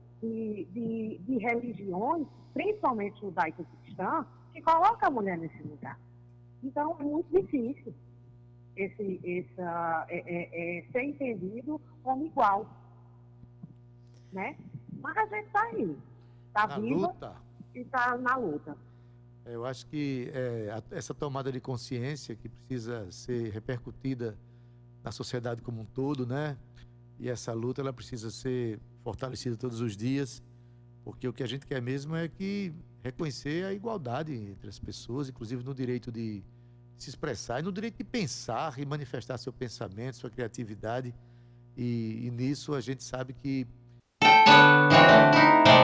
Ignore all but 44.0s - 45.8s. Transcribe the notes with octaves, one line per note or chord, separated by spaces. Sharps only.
A4 G5
D3 B3 B4 C#5 A5
E3 G#3 C4 F#4 C#5
D3 A3
D#4 E4
C3 G#3 A3 C5 D5 G5